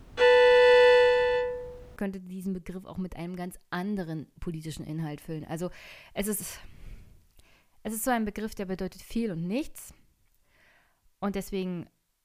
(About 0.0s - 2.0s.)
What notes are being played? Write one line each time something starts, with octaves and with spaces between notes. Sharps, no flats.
B4 A5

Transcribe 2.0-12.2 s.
könnte diesen Begriff auch mit einem ganz anderen politischen Inhalt füllen. Also es ist, es ist so ein Begriff, der bedeutet viel und nichts. Und deswegen,